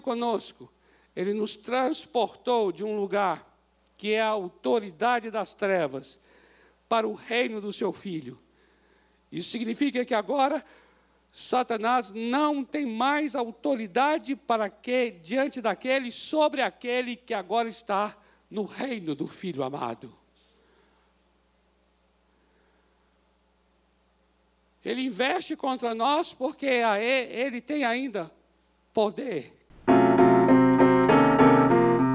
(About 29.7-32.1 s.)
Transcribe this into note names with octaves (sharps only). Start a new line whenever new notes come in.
C3 F#3 A3 C#4 F4
C3 F#3 A3 C#4 F4
C3 F#3 C4
C3 F#3 C4
C3 D#3 A#3 C#4 A4
C3 D#3 A#3 C#4 A4
C3 F3 A#3
C3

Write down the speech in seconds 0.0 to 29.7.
conosco. Ele nos transportou de um lugar que é a autoridade das trevas para o reino do seu filho. Isso significa que agora Satanás não tem mais autoridade para que diante daquele sobre aquele que agora está no reino do filho amado. Ele investe contra nós porque ele tem ainda poder